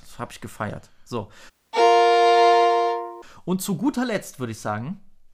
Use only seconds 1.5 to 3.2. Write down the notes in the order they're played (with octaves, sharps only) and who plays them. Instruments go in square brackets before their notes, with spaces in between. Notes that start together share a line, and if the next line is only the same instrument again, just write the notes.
[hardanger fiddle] F4 A#4